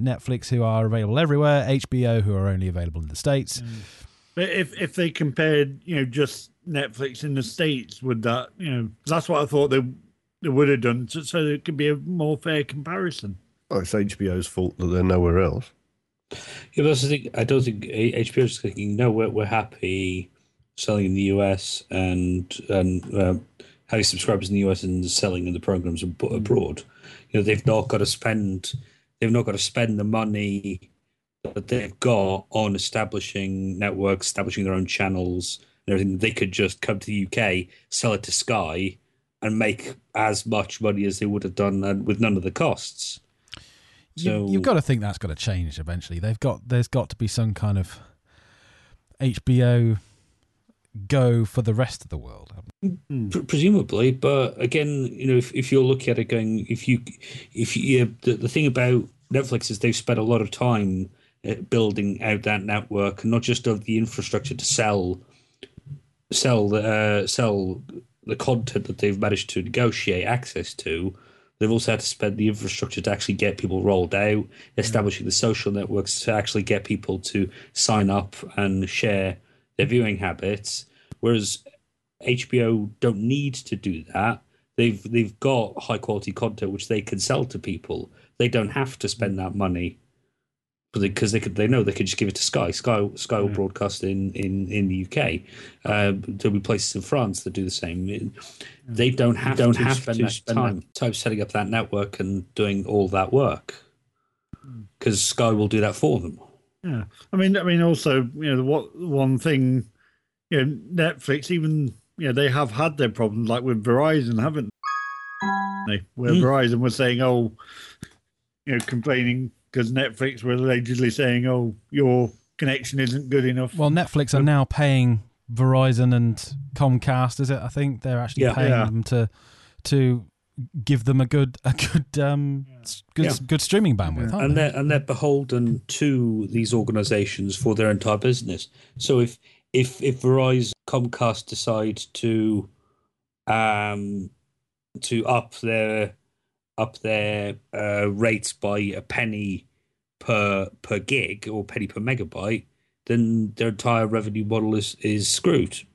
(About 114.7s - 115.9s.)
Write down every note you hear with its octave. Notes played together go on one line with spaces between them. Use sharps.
C#6 D#6 G#6
G3 B5 G#6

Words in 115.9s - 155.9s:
they? Where Mm. Verizon was saying, oh, you know, complaining because Netflix were allegedly saying, oh, your connection isn't good enough. Well, Netflix are now paying Verizon and Comcast. Is it? I think they're actually Yeah. paying Yeah. them to to give them a good a good um s- good Yeah. good streaming bandwidth. aren't and they? they're and they're beholden to these organisations for their entire business. So if if if Verizon, Comcast decide to um to up their up their uh, rates by a penny per per gig or penny per megabyte, then their entire revenue model is is screwed.